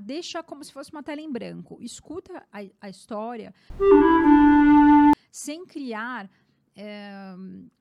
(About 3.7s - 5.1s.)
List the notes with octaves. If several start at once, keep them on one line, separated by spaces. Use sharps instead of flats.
G4
D4
E4
D4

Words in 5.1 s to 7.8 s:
sem criar é,